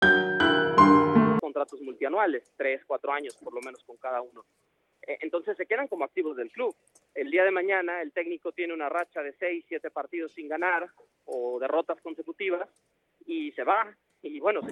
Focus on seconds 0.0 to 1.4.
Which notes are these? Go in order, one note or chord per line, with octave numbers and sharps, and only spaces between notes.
F#3 G6
E4 F#6
G2 C6
A3